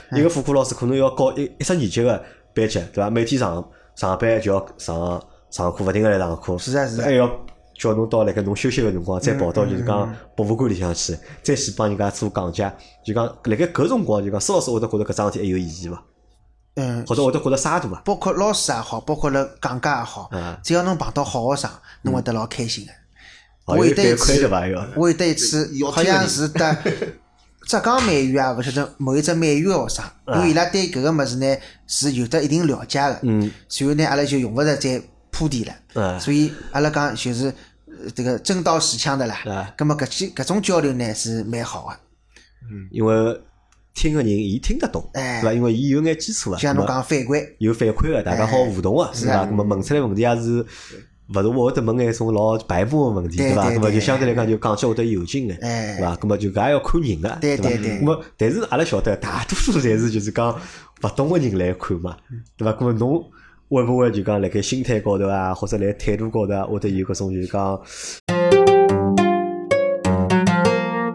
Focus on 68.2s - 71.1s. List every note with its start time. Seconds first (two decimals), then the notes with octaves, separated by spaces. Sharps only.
68.29 F3
68.51 G4
68.67 G4
68.89 G2
69.18 F4
69.71 C#5
70.05 F#2
70.30 F#3
70.47 F3
70.65 A#3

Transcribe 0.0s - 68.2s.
一个副科老师可能要教一一十年级个班级，对伐？每天上上班就要上上课，勿停个来上课，是啊是啊还要叫侬到辣盖侬休息个辰光，再跑到就是嗯讲博物馆里向去，再去帮人家做讲解，就讲辣盖搿辰光就讲，施老师会得觉得搿桩事体还有意义伐？嗯，或者会得觉得啥度伐？包括老师也好，包括了讲解也好嗯，只要侬碰到好学生，侬会得老开心个。哦我有得一次伐？有，我有得一次，好像是得浙江美院啊，勿晓得某一只美院个学生，因为伊拉对搿个物事呢是有得一定了解个，嗯，随后呢，阿拉就用勿着再铺垫了，嗯所以阿拉讲就是呃这个真刀实枪的啦。嗯，葛么搿些搿种交流呢是蛮好个，因为听个人伊听得懂，哎。对伐？因为伊有眼基础个，就像侬讲反馈，有反馈个，大家好互动个，是伐？啊。那么问出来问题也是勿是会得问眼种老白目个问题，对对对那么就相对来讲就讲起会得有劲眼，哎。对伐？那么就搿也要看人个，对对对。那么但是阿拉晓得，大多数侪是就是讲勿懂个人来看嘛，对伐？那么侬会勿会就讲辣盖心态高头啊，或者辣态度高头啊，会得有搿种就是讲